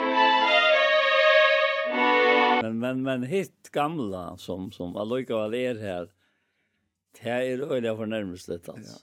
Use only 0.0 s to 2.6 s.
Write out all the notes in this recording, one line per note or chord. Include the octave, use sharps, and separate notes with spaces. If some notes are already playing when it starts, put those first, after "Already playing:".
Already playing: A3 C4 E4 A4
A5 B5
D#5 F5
C#5 D#5
B3 D4 F#4 A4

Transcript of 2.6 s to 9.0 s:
Men, men, men hitt gamla som, som allikevel er her, det er øyelig for nærmest litt, altså.